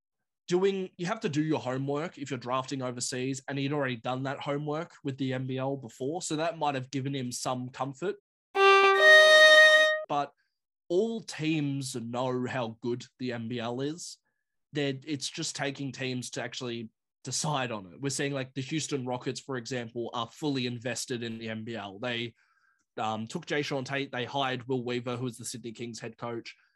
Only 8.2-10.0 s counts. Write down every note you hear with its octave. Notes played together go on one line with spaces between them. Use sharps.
G4
D#5 A#6